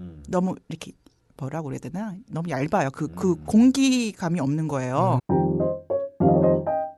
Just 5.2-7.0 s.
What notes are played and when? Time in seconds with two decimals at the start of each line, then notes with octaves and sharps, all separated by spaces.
5.29 F2 D#3 G3 G5 A#5
5.60 C5 D#5
5.90 C#5
6.20 F2 D#3 G3 F5
6.28 D#5
6.35 C#5
6.42 C5 D#5
6.66 D#5 G5